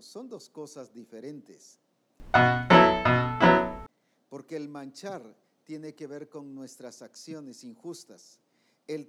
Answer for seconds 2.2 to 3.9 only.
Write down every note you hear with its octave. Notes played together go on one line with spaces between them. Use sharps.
B2 F#5
F#3 B3 E4 A4
B2
F#3 B3 E4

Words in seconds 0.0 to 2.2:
son dos cosas diferentes,